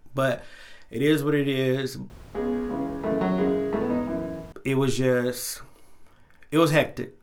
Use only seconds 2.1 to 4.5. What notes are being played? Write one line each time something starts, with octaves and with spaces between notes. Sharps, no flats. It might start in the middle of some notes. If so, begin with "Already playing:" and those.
C#2 B2 G#3
C#2 C#3 E3
F#2 C#3 E3 A3
F#3
F#2 C#3 E3 G#3
G#2 E3 A3
B3
D#4
F#2 E3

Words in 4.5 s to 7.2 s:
It was just it was hectic.